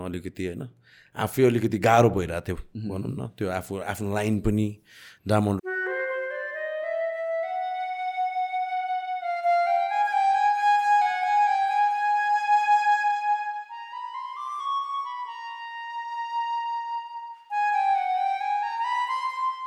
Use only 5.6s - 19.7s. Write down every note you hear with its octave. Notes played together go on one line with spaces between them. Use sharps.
F#4
C5
C5
D5
D#5
E5
E5
F#5
F5
F5
G5
G#5
G#5
G5
G#5
G#5
G#5
F#5
G#5
G5
G#5
G#5
A#5
B5
C6
D6
C#6
C#6
B5
A#5
G#5
G5
F#5
G5
G#5
A#5
A#5
B5
C6
C6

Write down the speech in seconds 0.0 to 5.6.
अलिकति होइन। आफै अलिकति गाह्रो भइरहेको थियो भनौँ न। त्यो आफू आफ्नो लाइन पनि डायमन्ड